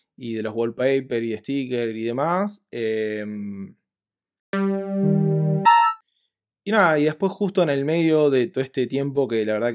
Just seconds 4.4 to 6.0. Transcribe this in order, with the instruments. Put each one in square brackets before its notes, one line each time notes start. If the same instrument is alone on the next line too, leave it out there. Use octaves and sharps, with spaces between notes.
[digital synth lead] G3
[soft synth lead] D#3
[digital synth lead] A5 [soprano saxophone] A#5 [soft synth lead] E6